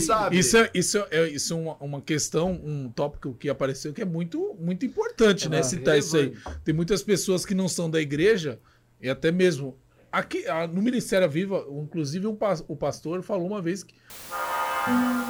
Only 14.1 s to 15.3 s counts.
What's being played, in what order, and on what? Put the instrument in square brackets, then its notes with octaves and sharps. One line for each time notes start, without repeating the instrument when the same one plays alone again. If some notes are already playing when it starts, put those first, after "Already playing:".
[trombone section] D2 F3
[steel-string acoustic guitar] B3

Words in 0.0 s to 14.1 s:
sabe? Isso é, isso é, isso é uma, uma questão, um tópico que apareceu que é muito, muito importante, né? Ah, Citar isso aí. relevante. Tem muitas pessoas que não são da igreja, e até mesmo. Aqui, no Ministério Viva, inclusive um o pastor falou uma vez que